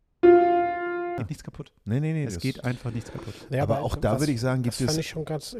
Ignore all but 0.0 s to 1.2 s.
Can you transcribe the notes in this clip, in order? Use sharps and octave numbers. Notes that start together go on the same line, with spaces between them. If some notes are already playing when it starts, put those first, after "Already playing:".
F4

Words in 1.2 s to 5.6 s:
geht nichts kaputt. Nee, nee, nee. Es das- geht einfach nichts kaputt. Ja, Aber auch da was- würde ich sagen, gibt das es- fand ich schon ganz